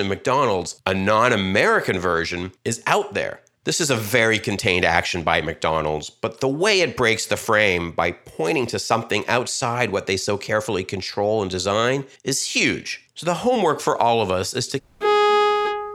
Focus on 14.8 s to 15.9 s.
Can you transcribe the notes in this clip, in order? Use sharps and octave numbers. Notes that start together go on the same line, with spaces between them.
G#4